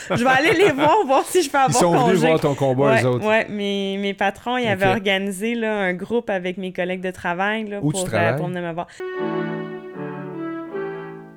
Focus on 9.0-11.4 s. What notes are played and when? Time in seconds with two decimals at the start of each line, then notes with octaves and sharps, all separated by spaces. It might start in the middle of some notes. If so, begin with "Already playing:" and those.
Already playing: F#4
9.15 E3 A3 D4
9.94 D3 F#3 C#4
10.32 E4
10.71 E3 A3 C#4 G4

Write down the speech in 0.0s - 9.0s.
Je vais aller les voir, voir si je peux Ils avoir sont congé. venus voir ton combat, ouais, eux autres. ouais, mes, mes patrons, ils avaient organisé là, un groupe avec mes collègues de travail là, Où pour, tu euh, pour venir me voir.